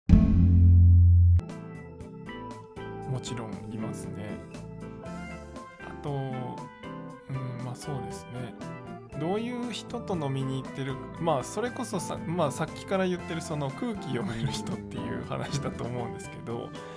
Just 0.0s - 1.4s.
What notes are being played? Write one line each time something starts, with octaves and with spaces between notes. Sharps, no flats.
F2 A3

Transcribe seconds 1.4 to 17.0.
もちろんいますね。あとうんまあそうですね。どういう人と飲みに行ってるまあそれこそさ,、まあ、さっきから言ってるその空気読める人っていう話だと思うんですけど